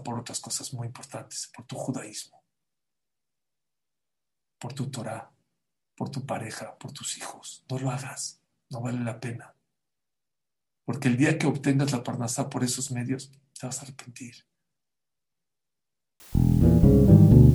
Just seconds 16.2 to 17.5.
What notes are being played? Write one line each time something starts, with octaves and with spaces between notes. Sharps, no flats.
E1
E2 A#2 E3
C2 G#2 C#3
G#2 D#3 E3 G3
D2 B2